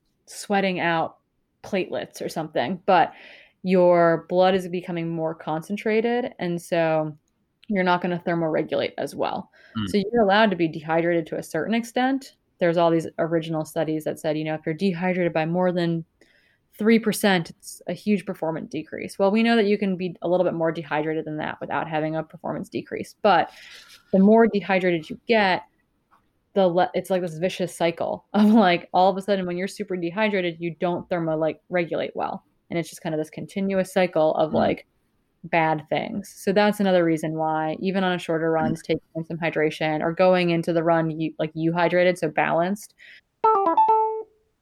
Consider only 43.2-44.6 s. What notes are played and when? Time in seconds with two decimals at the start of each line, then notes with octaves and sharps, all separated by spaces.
43.44 A4
43.55 G4
43.66 E4
43.77 A5
43.88 A4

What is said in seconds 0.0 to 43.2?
sweating out platelets or something, but your blood is becoming more concentrated. And so you're not going to thermoregulate as well. Mm. So you're allowed to be dehydrated to a certain extent. There's all these original studies that said, you know, if you're dehydrated by more than 3%, it's a huge performance decrease. Well, we know that you can be a little bit more dehydrated than that without having a performance decrease. But the more dehydrated you get, the le- it's like this vicious cycle of like all of a sudden when you're super dehydrated, you don't thermo like regulate well. And it's just kind of this continuous cycle of mm. like bad things. So that's another reason why, even on a shorter runs, taking some hydration or going into the run you, like you hydrated, so balanced,